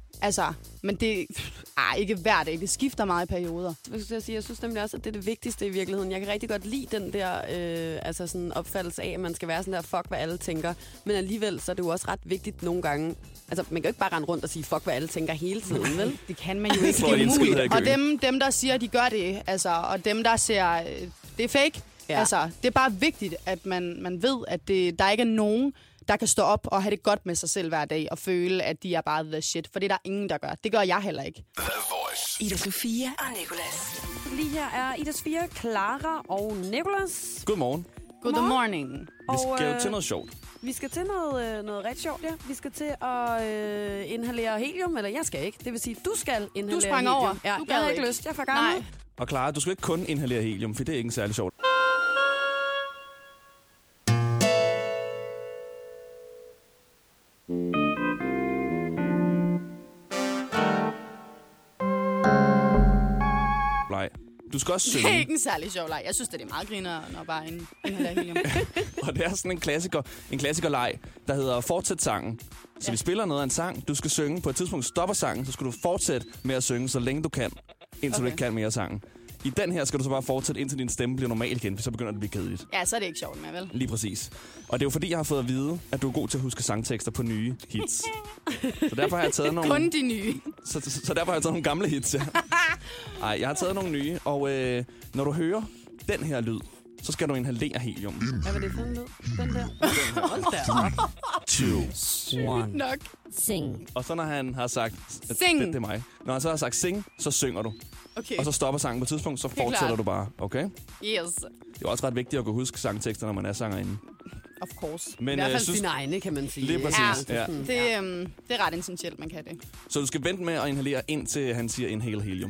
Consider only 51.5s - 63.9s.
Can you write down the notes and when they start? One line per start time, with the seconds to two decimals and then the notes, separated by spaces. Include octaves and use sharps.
51.63 C5 F6
52.16 C#5
54.07 A#2
54.41 A4 B4 C#5 E5
57.49 F2
57.74 D2 D#5
57.97 A#1 B4 C5
58.20 C2 F4
58.69 E2
58.97 D#1 F3 D4
60.11 F3 G3 C4
60.52 B2 D#3 F3 G3 A3 F#4 A4 A#4
61.80 G3 C5
62.24 C#2
62.74 F#1
63.21 G#5 C#6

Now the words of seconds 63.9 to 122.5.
leg. Du skal også det er synge, ikke en særlig sjov leg. Jeg synes, det er meget griner, når bare en, en og det er sådan en klassiker, en klassikerleg, der hedder Fortsæt sangen. Så Ja. vi spiller noget af en sang, du skal synge. På et tidspunkt stopper sangen, så skal du fortsætte med at synge, så længe du kan, indtil okay. du ikke kan mere sangen. I den her skal du så bare fortsætte, indtil din stemme bliver normal igen, for så begynder det at blive kedeligt. Ja, så er det ikke sjovt mere, vel? Lige præcis. Og det er jo fordi, jeg har fået at vide, at du er god til at huske sangtekster på nye hits. Så derfor har jeg taget nogle... Kun de nye. Så, så, så derfor har jeg taget nogle gamle hits, ja. Ej, jeg har taget nogle nye, og øh, når du hører den her lyd, så skal du inhalere helium. Hvad var det for en lyd? Den der. Hold da op. Two. Nok. Sing. Og så når han har sagt... at Sing. Det, det er mig. Når han så har sagt sing, så synger du. Okay. Og så stopper sangen på et tidspunkt, så fortsætter klart. du bare. Okay? Yes. Det er også ret vigtigt at kunne huske sangtekster, når man er sangerinde. Of course. I Men hvert øh, fald synes, dine egne, kan man sige. Lige præcis, Ja. ja. Det, øhm, det er ret essentielt, man kan det. så du skal vente med at inhalere, indtil han siger inhale helium.